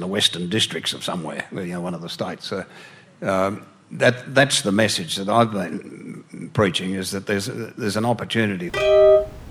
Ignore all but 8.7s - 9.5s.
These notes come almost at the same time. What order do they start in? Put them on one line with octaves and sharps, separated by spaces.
G4 D#5 E5